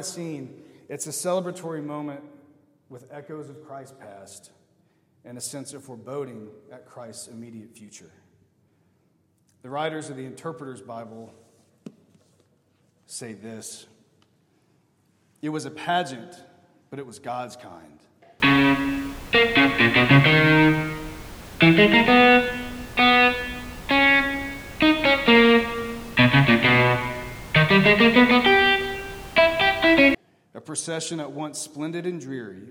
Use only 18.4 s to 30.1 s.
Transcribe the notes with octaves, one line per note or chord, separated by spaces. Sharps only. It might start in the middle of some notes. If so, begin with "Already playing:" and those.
C#3
A#3
C#3
A#2
B2
C#3
D#3
E3
G#3
A#3
B3
B3
C#4
D#4
C#4
A#3
B2
C#3
A#2
B2
D#3
G3
G#3
A#3
B3
B3
G4
E4
G4
E4
C#4